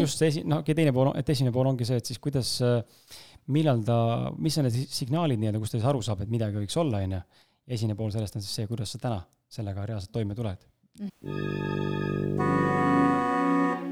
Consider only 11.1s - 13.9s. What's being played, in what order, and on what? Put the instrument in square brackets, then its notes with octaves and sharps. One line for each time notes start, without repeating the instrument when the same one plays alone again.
[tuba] G1 [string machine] A5 D#6 G#6
[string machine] F3 C#4 [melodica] B3 F#4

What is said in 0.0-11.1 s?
just esi-, no teine pool, et esimene pool ongi see, et siis kuidas, millal ta, mis on need signaalid nii-öelda, kus ta siis aru saab, et midagi võiks olla, on ju esimene pool sellest on siis see, kuidas sa täna sellega reaalselt toime tuled mm, -hmm.